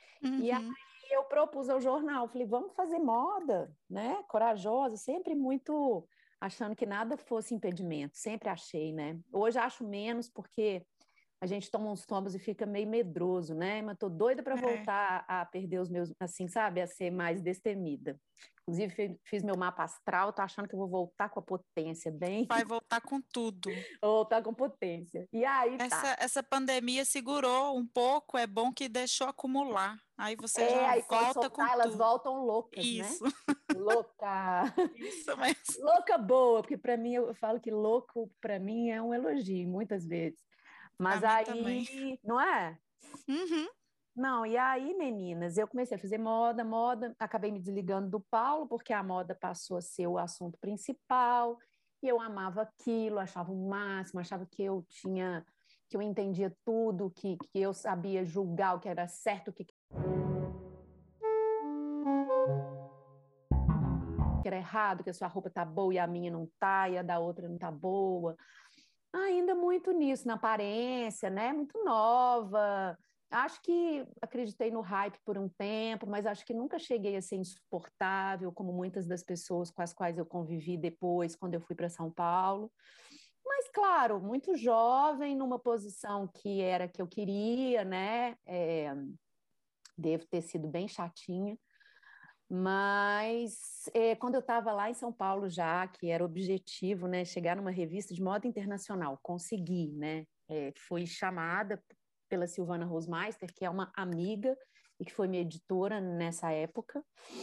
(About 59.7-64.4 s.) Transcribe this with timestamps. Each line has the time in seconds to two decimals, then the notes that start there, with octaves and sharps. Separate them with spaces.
59.93 D#2 G#2 D3 F#3 B3
61.23 A4
61.61 D4
62.05 C#4
62.28 C5
62.47 C#3
63.51 C2
63.68 D#3 G#3 A3
63.81 C2 C3 E3 F#3
64.00 E2
64.18 F1 D2